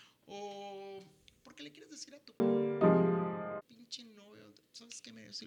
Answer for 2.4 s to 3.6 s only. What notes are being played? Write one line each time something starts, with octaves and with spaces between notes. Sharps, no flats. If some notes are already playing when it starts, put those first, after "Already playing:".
Already playing: D3 G3 A#3
C3 F3 G#3 D#4